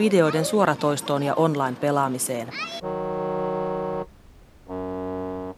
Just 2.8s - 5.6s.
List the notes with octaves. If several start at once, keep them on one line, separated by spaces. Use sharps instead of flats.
D#3 F#3
F#2